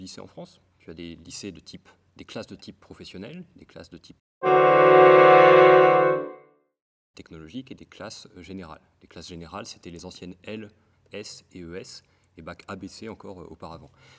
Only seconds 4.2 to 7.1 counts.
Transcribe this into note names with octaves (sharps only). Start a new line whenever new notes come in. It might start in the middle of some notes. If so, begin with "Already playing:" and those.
D3 E3 F#3 A#3 F#4 C5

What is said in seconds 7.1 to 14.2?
technologique et des classes euh, générales. Les classes générales, c'était les anciennes L, S et ES, et bac ABC encore euh, auparavant.